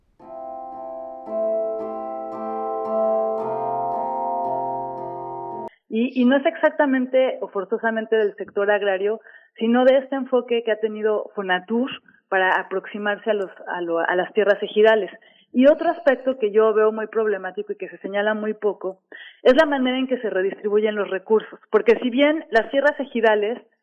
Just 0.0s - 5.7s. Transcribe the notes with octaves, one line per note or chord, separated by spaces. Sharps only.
F3 C4 E4
F3 C4 E4
A3 E4 G4 C5
A3 E4 G4 C5
A3 E4 G4 C5
A3 E4 G4 C5
C3 F3 A#3
C3 F3 A#3
C3 F3 A#3
C3 F3 A#3
A2 G3 A#3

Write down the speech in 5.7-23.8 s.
y, y no es exactamente o forzosamente del sector agrario, sino de este enfoque que ha tenido Fonatur para aproximarse a, los, a, lo, a las tierras ejidales. Y otro aspecto que yo veo muy problemático y que se señala muy poco es la manera en que se redistribuyen los recursos. Porque si bien las tierras ejidales